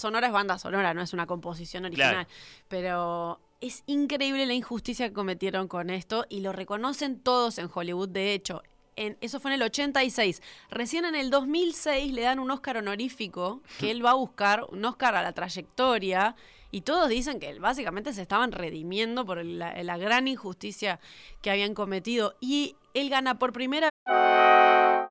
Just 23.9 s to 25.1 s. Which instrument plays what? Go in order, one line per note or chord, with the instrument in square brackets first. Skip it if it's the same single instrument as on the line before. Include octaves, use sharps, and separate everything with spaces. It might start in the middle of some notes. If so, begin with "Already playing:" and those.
[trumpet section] A3 C4 F#4 D#5 F#5 G5